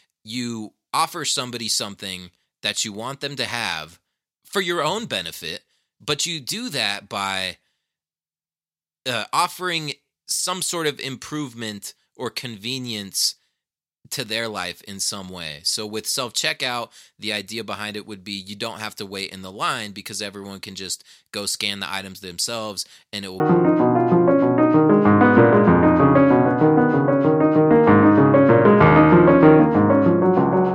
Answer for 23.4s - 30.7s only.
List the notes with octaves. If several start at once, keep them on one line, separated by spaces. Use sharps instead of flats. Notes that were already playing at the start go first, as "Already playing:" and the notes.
Already playing: D#3 F#4
F3
D#4
B2
F4
F3
C#4
B2
D#4
D#3
G#3
G#2
B3
A#2
G#3
F2
D#4
C#3
C#4
B2
B3
D#3
B3
C#3
C#4
D#3
D#4
D#3
A#3
G#2
D#4
C#3
C#4
A#2
G#3
D#2
D#4
F3
C#4
D#3
A#3
G#2
C#4
F3
F#3
C#2
F#3